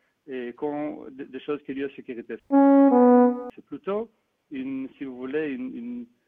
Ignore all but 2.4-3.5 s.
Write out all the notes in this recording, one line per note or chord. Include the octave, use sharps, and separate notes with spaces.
C#4
B3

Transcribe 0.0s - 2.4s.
et quand, des, choses qui liées à la sécurité.